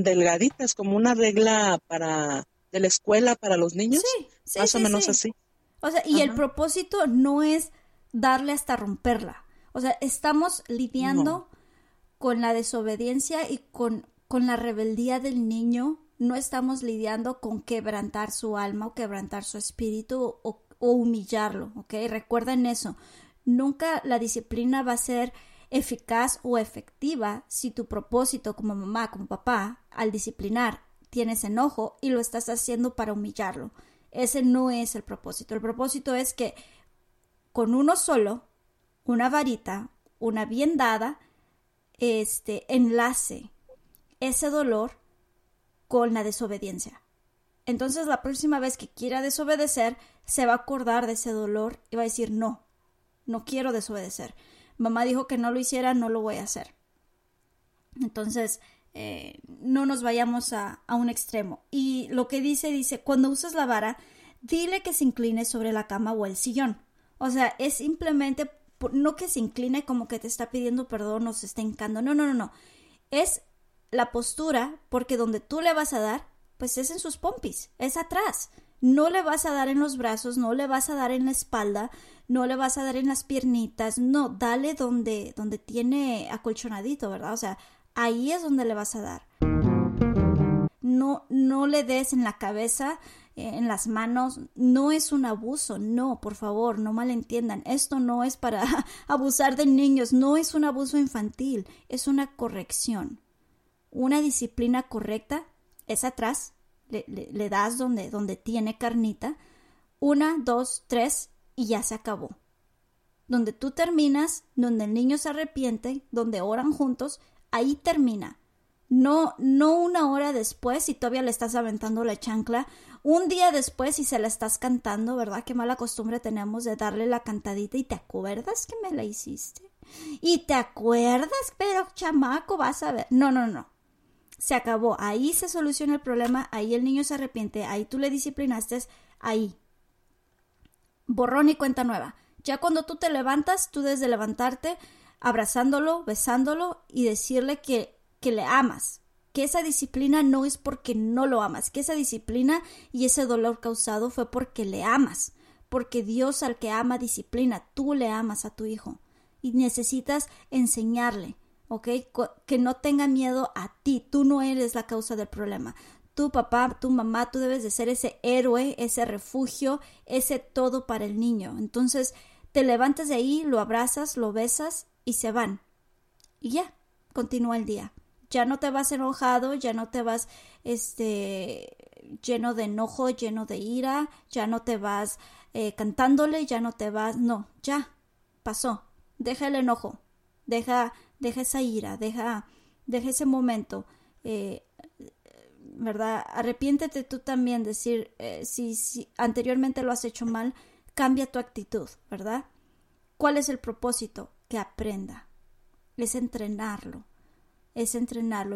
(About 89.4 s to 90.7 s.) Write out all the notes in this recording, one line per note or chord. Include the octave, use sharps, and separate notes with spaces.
D1 D#2 D#3
G#2 B2 F3
F#1 A#3
E2 D#3 G3
D3 D#3 G3